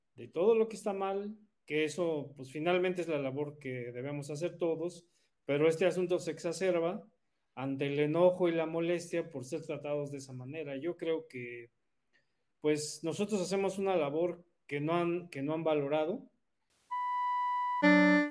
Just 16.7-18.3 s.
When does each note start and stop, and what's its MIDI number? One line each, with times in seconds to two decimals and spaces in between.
16.92 17.80 83
17.83 18.16 54
17.83 18.23 62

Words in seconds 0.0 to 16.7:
de todo lo que está mal, que eso pues finalmente es la labor que debemos hacer todos, pero este asunto se exacerba ante el enojo y la molestia por ser tratados de esa manera. Yo creo que pues nosotros hacemos una labor que no han, que no han valorado